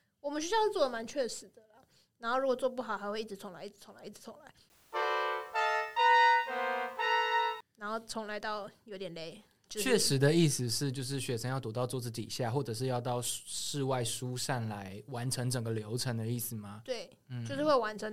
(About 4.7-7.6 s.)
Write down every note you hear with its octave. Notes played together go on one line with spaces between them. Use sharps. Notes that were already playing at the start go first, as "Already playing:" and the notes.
F#4 A4 B4 C5 D5
A4 D#5 F5 A5
B4 A#5
A#3 B3 C5
A4 B4 A#5